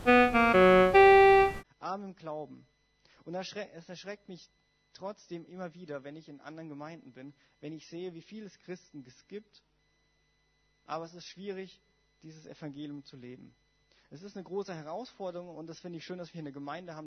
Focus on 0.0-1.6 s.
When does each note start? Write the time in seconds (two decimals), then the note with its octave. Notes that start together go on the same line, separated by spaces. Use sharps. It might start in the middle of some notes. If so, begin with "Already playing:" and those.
0.07 B3
0.34 A#3
0.54 F#3
0.94 G4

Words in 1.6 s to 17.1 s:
Arm im Glauben. Und es erschreckt mich trotzdem immer wieder, wenn ich in anderen Gemeinden bin, wenn ich sehe, wie viel es Christen es gibt. Aber es ist schwierig, dieses Evangelium zu leben. Es ist eine große Herausforderung und das finde ich schön, dass wir eine Gemeinde haben,